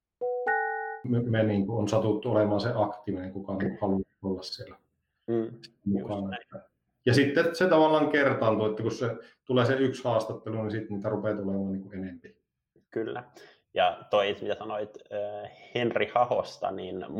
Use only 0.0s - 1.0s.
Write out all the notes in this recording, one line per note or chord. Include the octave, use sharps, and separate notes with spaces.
B4 F#5
A4 G5 G#5 F#6 A#6